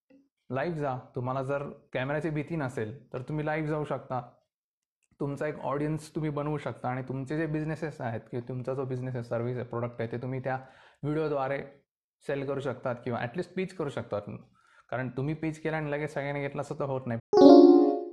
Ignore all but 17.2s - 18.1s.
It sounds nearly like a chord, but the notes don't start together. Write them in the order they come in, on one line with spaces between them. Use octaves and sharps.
G#4 F#4 C#4 D4 F4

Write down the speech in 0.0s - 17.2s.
लाईव्ह जा. तुम्हाला जर कॅमेऱ्याची भीती नसेल तर तुम्ही लाईव्ह जाऊ शकता. तुमचा एक ऑडियन्स तुम्ही बनवू शकता आणि तुमचे जे बिझनेसेस आहेत की तुमचा जो बिझनेस आहे सर्व्हिस आहे प्रोडक्ट आहे ते तुम्ही त्या व्हिडिओद्वारे सेल करू शकतात किंवा ॲटलिस्ट पीच करू शकतात. कारण तुम्ही पिच केला आणि लगेच सगळ्यांनी घेतलं असं तर होत नाही.